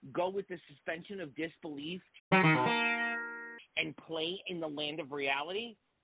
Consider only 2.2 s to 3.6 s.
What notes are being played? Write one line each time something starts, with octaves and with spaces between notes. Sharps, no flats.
F#3
D#3
B2
A#3